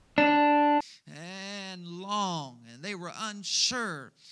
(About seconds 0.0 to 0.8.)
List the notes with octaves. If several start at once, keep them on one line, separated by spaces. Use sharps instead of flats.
D4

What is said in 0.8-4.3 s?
and long, and they were unsure